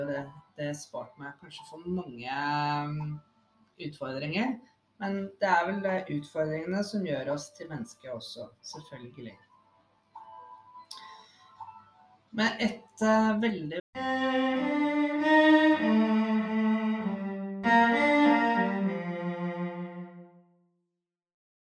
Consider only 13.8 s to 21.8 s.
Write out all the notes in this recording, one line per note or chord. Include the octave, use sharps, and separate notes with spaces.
C4
D4
D#4
A3
A3
G3
A#3
D4
A#3
G3
F3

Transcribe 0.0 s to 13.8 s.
jo det, det spart meg kanskje for mange um, utfordringer. Men det er vel de utfordringene som gjør oss til mennesker også, selvfølgelig. Men et uh, veldig,